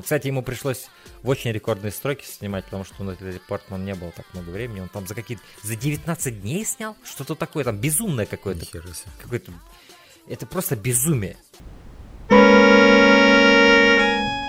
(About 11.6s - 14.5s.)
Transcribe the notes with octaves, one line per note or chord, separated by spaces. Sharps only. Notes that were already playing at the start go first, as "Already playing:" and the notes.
G#3 A#3 C#4 A#4 B4 B5
G#5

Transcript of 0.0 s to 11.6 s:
Кстати, ему пришлось в очень рекордные строки снимать, потому что у Натали Портман не было так много времени. Он там за какие-то... За 19 дней снял? Что-то такое там безумное какое-то. Какое-то... Это просто безумие.